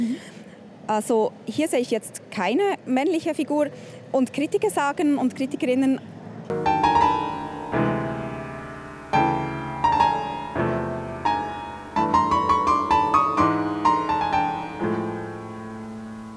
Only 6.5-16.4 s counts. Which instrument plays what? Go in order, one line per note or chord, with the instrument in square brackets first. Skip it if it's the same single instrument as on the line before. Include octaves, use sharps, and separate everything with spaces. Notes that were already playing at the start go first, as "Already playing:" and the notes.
Already playing: [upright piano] G#2 D#3 F#3 A#3
G5 A5
G#5 A#5
A#5
A5 B5
D2 C3 E3 G#3
D2 C#3 E3 G5 A5
A#5
A5
G#5 A#5
E2 C3 F3 A3
G#5 A#5
G2 E3 A3 A5 B5
A#5 C6
B5 C#6
B5 C#6
C6 D6
A5 B5
C#6 D#6
G#2 E3 G#3 C6 D6
A#5 C6
A5
G#5
G5 A5
A2 F3 G#3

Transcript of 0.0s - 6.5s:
Mhm. Also hier sehe ich jetzt keine männliche Figur. Und Kritiker sagen und Kritikerinnen,